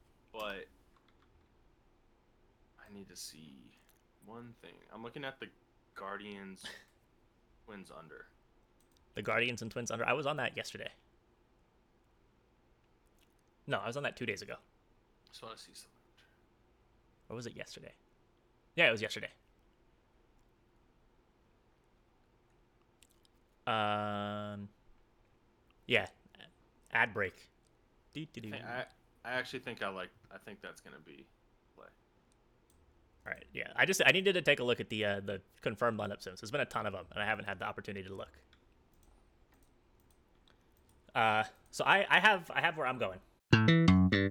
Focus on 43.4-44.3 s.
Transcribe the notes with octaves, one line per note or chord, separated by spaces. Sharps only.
A2
E3
F#2
G2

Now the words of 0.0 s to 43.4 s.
but I need to see one thing. I'm looking at the Guardians Twins under. The Guardians and Twins under. I was on that yesterday. No, I was on that two days ago. I just want to see something. Or was it yesterday? Yeah, it was yesterday. Um, yeah, ad break. I, think- I I actually think I like. I think that's gonna be play. All right, yeah. I just I needed to take a look at the uh, the confirmed lineup since there's been a ton of them, and I haven't had the opportunity to look. Uh, so I I have I have where I'm going.